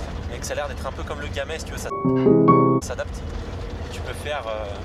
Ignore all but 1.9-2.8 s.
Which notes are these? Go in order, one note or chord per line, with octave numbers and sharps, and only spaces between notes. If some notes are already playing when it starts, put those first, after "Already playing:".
Already playing: C#6
C3
E3 G#3
C3 C#6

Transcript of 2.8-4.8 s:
s'adapte. Tu peux faire euh,